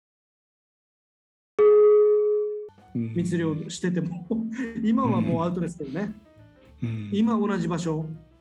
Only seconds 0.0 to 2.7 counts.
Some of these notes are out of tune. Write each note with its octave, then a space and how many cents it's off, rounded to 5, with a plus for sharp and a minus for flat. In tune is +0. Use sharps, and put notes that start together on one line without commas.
G#4 +20